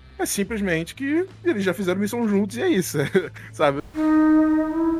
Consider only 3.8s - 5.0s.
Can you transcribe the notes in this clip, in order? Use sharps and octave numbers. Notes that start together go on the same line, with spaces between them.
D#4
E4